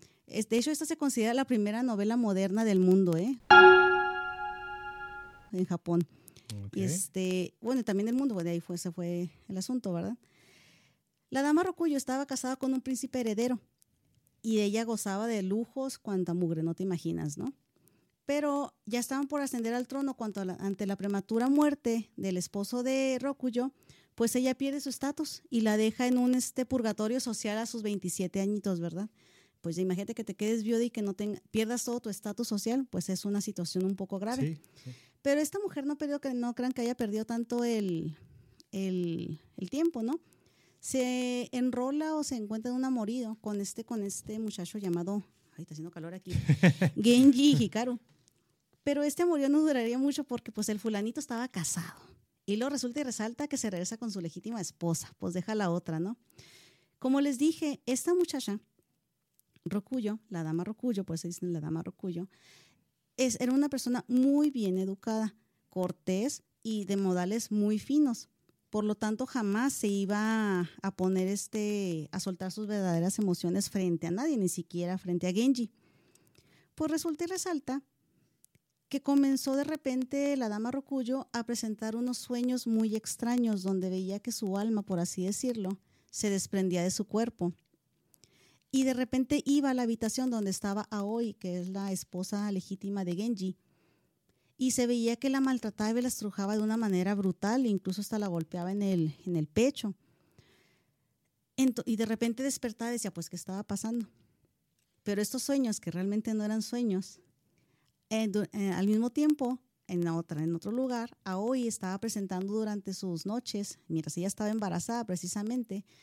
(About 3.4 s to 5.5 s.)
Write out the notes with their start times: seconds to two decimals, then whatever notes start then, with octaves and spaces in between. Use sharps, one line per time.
3.50 F#4 G#5 F6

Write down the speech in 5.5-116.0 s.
En Japón. Este, bueno, también del mundo, de ahí fue, ese fue el asunto, ¿verdad? La dama Rokuyo estaba casada con un príncipe heredero y ella gozaba de lujos cuanta mugre, no te imaginas, ¿no? Pero ya estaban por ascender al trono cuando ante la prematura muerte del esposo de Rokuyo, pues ella pierde su estatus y la deja en un este purgatorio social a sus 27 añitos, ¿verdad? pues imagínate que te quedes viuda y que no pierdas todo tu estatus social, pues es una situación un poco grave. Pero esta mujer no perdió, que no crean que haya perdido tanto el, el, tiempo, ¿no? Se enrola o se encuentra en un amorido con este, con este muchacho llamado, ay, está haciendo calor aquí, Genji Hikaru. Pero este amorío no duraría mucho porque pues el fulanito estaba casado. Y luego resulta y resalta que se regresa con su legítima esposa, pues deja la otra, ¿no? Como les dije, esta muchacha Rocuyo, la dama Rocuyo, pues se dice la dama Rocuyo, es, era una persona muy bien educada, cortés y de modales muy finos. Por lo tanto, jamás se iba a poner este, a soltar sus verdaderas emociones frente a nadie, ni siquiera frente a Genji. Pues resulta y resalta que comenzó de repente la dama Rocuyo a presentar unos sueños muy extraños donde veía que su alma, por así decirlo, se desprendía de su cuerpo y de repente iba a la habitación donde estaba Aoi, que es la esposa legítima de Genji, y se veía que la maltrataba y la estrujaba de una manera brutal, incluso hasta la golpeaba en el, en el pecho. y de repente despertaba y decía, pues, ¿qué estaba pasando? Pero estos sueños, que realmente no eran sueños, eh, eh, al mismo tiempo, en, otra, en otro lugar, Aoi estaba presentando durante sus noches, mientras ella estaba embarazada precisamente,